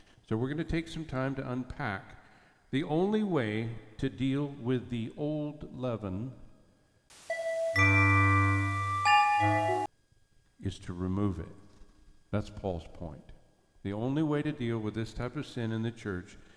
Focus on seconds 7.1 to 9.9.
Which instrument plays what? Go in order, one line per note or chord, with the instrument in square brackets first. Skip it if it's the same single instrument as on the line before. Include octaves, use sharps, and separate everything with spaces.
[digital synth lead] E5
[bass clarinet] G2 [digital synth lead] D6 [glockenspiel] B6 D7
[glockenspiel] G#5 A6 F7
[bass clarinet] G#2 [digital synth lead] E5
[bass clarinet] F#4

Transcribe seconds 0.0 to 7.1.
So we're going to take some time to unpack the only way to deal with the old leaven